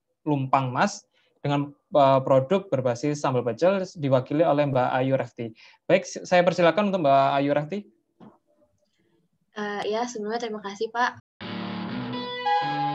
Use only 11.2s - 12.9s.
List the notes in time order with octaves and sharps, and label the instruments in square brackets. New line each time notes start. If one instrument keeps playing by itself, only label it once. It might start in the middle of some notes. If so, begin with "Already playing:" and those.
[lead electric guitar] A2 F#3
C2 B2
B4
[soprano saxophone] G#5
[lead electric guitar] D3